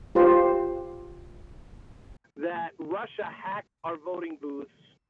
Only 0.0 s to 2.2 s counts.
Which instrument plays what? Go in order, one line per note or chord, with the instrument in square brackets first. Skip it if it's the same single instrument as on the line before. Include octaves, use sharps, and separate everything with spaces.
[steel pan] F4 G4 C5